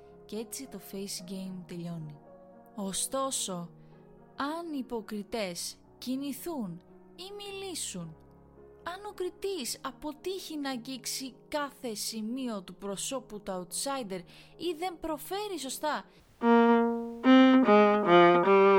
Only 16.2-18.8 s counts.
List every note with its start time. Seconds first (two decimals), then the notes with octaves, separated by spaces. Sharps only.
16.43 A#3
17.25 C4
17.66 G#3
18.06 F3
18.46 G3